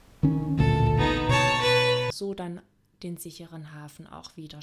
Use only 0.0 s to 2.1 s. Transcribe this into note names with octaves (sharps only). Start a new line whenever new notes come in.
D#3 C#4
A1 D2 A#2 A4
B3 D#4
B2 C#5 A5
B4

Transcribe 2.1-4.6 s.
so dann den sicheren Hafen auch wieder